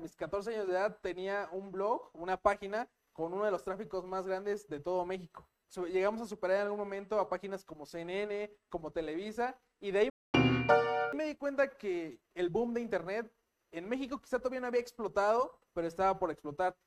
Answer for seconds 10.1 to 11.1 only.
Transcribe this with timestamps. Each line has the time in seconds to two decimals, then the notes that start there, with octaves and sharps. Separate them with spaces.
10.34 D#2 B2 C4 D7 F7
10.69 A#4 D5 F#5 F6